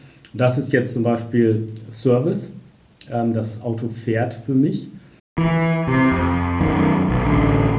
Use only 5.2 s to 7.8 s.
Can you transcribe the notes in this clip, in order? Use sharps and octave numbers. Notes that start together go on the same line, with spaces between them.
E3
C3
F2
F#2 D#3
B1
A1 D3